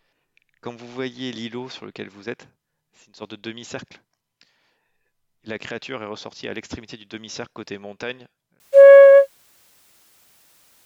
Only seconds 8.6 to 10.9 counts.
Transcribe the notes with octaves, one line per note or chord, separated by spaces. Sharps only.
C#5